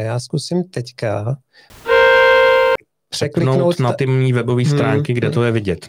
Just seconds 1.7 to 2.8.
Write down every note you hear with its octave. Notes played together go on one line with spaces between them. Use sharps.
A#4 C5